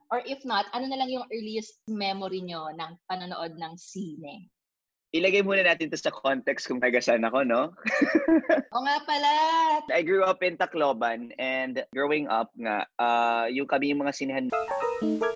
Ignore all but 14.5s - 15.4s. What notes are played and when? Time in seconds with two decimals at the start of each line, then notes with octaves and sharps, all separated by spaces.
14.52 A4 E5 F5 D#6 E6
14.68 C#5 G5 A5 A#5
14.80 A#4 B4 A#5 D#6 E6
15.02 A3 D#4
15.21 A4 A#4 E5 D6 F6 G#6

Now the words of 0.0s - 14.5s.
Or if not, ano na lang yung earliest memory nyo ng panonood ng sine? Ilagay muna natin to sa context kung taga saan ako, no? o nga pala. I grew up in Tacloban and growing up nga, uh, yung kami yung mga sinehan